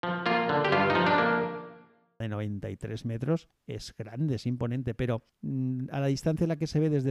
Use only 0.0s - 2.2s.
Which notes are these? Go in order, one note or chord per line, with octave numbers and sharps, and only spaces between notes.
F3
A#3 F4
D3
G4
G2 F4
D#4
F3
D4
A#3